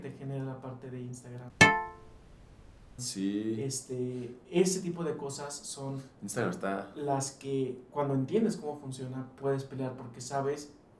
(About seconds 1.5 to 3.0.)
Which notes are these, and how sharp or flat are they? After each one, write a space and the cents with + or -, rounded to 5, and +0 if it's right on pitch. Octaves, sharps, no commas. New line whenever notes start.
F4 +0 A4 +0 E5 +0